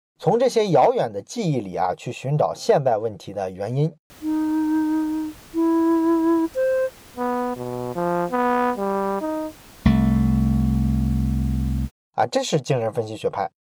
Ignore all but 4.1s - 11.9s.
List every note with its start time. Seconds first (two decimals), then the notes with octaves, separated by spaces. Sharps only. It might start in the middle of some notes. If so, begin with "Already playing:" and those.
4.22 D#4
5.54 E4
6.55 C5
7.17 B3
7.56 B2
7.95 F3
8.31 B3
8.77 G3
9.21 D#4
9.85 C2 A3